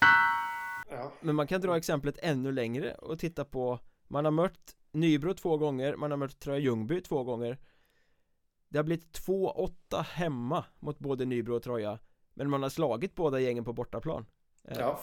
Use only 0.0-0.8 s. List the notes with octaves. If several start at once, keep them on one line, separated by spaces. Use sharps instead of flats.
A#5 C#6 E6 F#6 G6 B6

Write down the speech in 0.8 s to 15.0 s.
Ja. Men man kan dra exemplet ännu längre och titta på Man har mött Nybro två gånger, man har mött Tröja Ljungby två gånger Det har blivit 2-8 hemma mot både Nybro och Troja Men man har slagit båda gängen på bortaplan eh, ja.